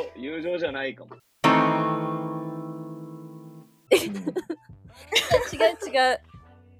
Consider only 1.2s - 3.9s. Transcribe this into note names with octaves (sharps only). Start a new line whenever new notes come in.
D#3 E3 A3 C4 A#5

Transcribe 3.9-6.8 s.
違う違う。